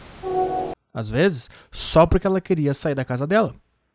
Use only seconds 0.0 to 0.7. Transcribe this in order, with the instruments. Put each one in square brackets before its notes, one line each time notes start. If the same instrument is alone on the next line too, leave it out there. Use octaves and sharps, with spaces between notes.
[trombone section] D#2 C#3 E3 F#4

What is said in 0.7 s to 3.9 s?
às vezes, só porque ela queria sair da casa dela.